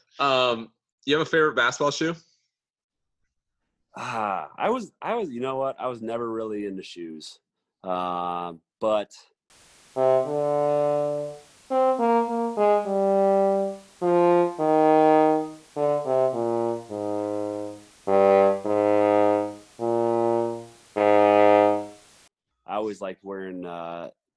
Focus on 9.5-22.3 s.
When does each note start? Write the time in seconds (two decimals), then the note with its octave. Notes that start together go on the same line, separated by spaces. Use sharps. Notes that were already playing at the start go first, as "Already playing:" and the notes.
9.96 C3
10.26 D3
11.71 C4
11.99 A#3
12.28 A#3
12.57 G#3
12.86 G3
14.02 F3
14.60 D#3
15.76 D3
16.05 C3
16.34 A#2
16.91 G#2
18.08 G2
18.65 G#2
19.80 A#2
20.97 G#2